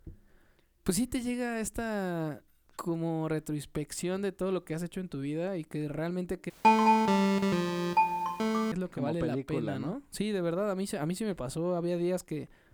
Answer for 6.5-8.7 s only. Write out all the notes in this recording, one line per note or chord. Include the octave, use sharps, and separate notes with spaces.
A3 A5
C6
A5
G3
G3
F3
A5
C6
A3
D6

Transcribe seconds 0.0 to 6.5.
pues sí te llega esta como retroinspección de todo lo que has hecho en tu vida y que realmente qué